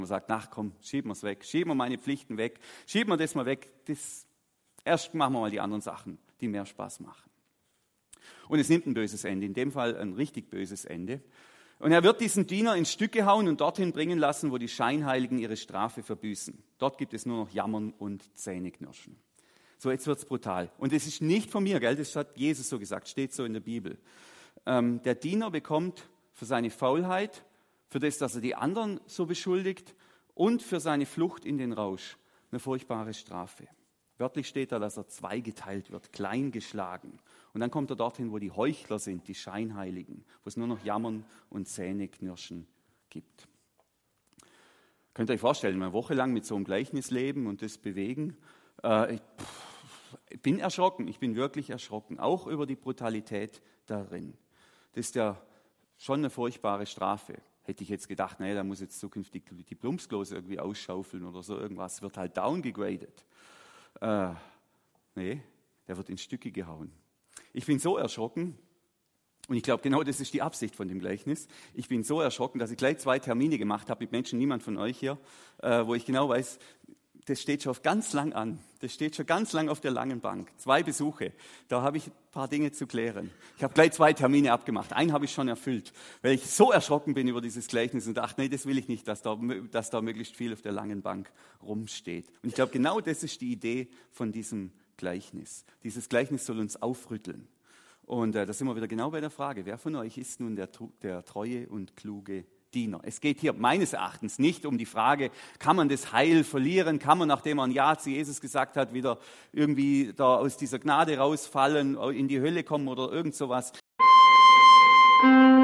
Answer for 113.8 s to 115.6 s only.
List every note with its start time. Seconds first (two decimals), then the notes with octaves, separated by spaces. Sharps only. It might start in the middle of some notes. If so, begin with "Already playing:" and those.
114.01 C6
115.22 C4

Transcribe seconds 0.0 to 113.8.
Man sagt, nach komm, schieben wir es weg, schieben wir meine Pflichten weg, schieben wir das mal weg. Das, erst machen wir mal die anderen Sachen, die mehr Spaß machen. Und es nimmt ein böses Ende, in dem Fall ein richtig böses Ende. Und er wird diesen Diener in Stücke hauen und dorthin bringen lassen, wo die Scheinheiligen ihre Strafe verbüßen. Dort gibt es nur noch Jammern und Zähneknirschen. So, jetzt wird's brutal. Und es ist nicht von mir, gell? Das hat Jesus so gesagt, steht so in der Bibel. Ähm, der Diener bekommt für seine Faulheit, für das, dass er die anderen so beschuldigt und für seine Flucht in den Rausch. Eine furchtbare Strafe. Wörtlich steht da, dass er zweigeteilt wird, klein geschlagen. Und dann kommt er dorthin, wo die Heuchler sind, die Scheinheiligen, wo es nur noch Jammern und Zähneknirschen gibt. Könnt ihr euch vorstellen, eine Woche lang mit so einem Gleichnis leben und das bewegen? Äh, ich, ich bin erschrocken, ich bin wirklich erschrocken, auch über die Brutalität darin. Das ist der schon eine furchtbare Strafe. Hätte ich jetzt gedacht, naja, da muss jetzt zukünftig die Plumpsklos irgendwie ausschaufeln oder so irgendwas, wird halt downgegradet. Äh, nee, der wird in Stücke gehauen. Ich bin so erschrocken, und ich glaube, genau das ist die Absicht von dem Gleichnis. Ich bin so erschrocken, dass ich gleich zwei Termine gemacht habe mit Menschen, niemand von euch hier, äh, wo ich genau weiß, das steht schon ganz lang an. Das steht schon ganz lang auf der langen Bank. Zwei Besuche. Da habe ich ein paar Dinge zu klären. Ich habe gleich zwei Termine abgemacht. Einen habe ich schon erfüllt, weil ich so erschrocken bin über dieses Gleichnis und dachte, nee, das will ich nicht, dass da, dass da möglichst viel auf der langen Bank rumsteht. Und ich glaube, genau das ist die Idee von diesem Gleichnis. Dieses Gleichnis soll uns aufrütteln. Und äh, da sind wir wieder genau bei der Frage, wer von euch ist nun der, der treue und kluge Diener. Es geht hier meines Erachtens nicht um die Frage, kann man das Heil verlieren? Kann man, nachdem man Ja zu Jesus gesagt hat, wieder irgendwie da aus dieser Gnade rausfallen, in die Hölle kommen oder irgend sowas?